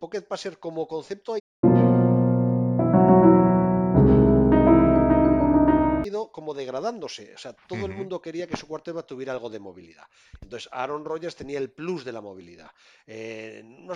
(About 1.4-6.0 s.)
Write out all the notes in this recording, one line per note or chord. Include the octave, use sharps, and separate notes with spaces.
B2 F3 F#3 A#3 F4
E3 E4
F#3 F#4
F#3 F#4
E3 E4
C2 C3 D#3 G#3
D#4
E3 E4
D#4
D#4
D#4
D4
D#4
D#4